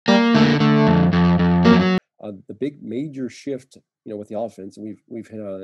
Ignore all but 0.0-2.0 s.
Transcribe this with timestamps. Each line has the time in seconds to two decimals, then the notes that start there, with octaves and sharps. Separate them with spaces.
0.08 G3 A#3
0.34 D3 A3
0.60 D3 A3
0.87 F2
1.13 F2
1.39 F2
1.65 F#3 A#3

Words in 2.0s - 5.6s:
Uh, the big major shift, you know, with the offense, and we've we've hit on